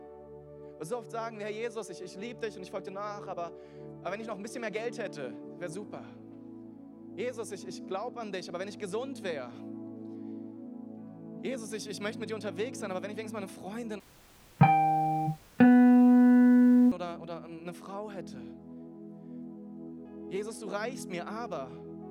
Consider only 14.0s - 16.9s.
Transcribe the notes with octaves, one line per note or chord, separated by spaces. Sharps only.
D#3 G5
B3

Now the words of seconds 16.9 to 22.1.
oder, oder eine Frau hätte. Jesus, du reichst mir, aber.